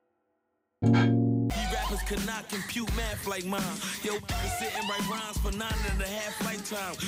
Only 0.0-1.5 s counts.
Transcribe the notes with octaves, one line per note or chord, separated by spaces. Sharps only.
A#2 F#3 A#3 C#4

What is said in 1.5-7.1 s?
You rappers could not compute math like mine. Yo, sitting right rhymes for nine and a half lifetime.